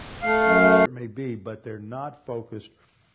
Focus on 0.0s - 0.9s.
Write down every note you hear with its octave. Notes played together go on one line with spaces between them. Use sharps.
A3 F5
F#2
A3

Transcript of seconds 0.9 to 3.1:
it may be, but they're not focused